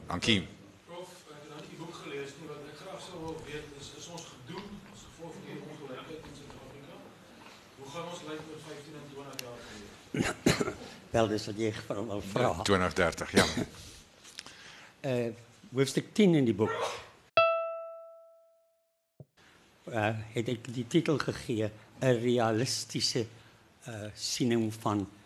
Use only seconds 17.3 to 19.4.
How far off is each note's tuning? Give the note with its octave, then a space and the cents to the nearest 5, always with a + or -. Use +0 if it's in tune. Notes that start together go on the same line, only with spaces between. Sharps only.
E5 +5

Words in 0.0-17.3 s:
Dankie. Prof, ek het dan die boek gelees nie wat ek graag sou wil weet is is ons gedoen as gevolg van hierdie ongelykheid in Suid-Afrika? Hoe gaan ons lyk oor 15 en 20 jaar gelede? Wel dis wat jy van wil vra. 2030, ja. Uh hoofstuk 10 in die boek